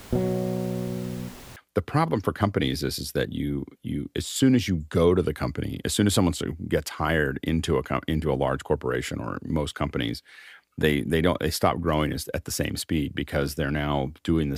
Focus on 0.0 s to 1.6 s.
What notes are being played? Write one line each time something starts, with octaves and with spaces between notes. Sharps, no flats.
B2 F#3